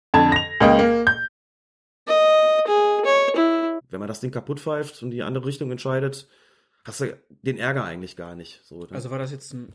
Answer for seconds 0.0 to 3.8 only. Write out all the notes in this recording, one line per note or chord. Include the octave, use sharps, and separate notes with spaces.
F2 D3 A5 G#6
A#6 F7
C#2 A#3 D#5 G5
A#3
G6
D#5
G#4
C#5
E4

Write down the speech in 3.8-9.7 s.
Wenn man das Ding kaputt pfeift und die andere Richtung entscheidet, hast du den Ärger eigentlich gar nicht. So, dann Also war das jetzt ein.